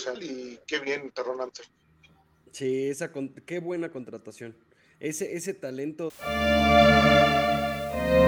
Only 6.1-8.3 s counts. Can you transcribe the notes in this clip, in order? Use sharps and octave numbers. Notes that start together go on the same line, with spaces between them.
D#2 D3 A3 D5 F5
D2 C3 F3 A#3 C5 D#5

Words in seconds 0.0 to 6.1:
sea, y qué bien Terron Armstead. Sí, esa qué buena contratación ese, ese talento